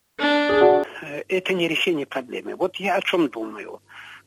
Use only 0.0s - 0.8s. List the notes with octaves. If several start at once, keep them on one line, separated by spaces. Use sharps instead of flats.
D4
G#4
D4 F#4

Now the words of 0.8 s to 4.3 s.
э, это не решение проблемы. Вот я о чем думаю.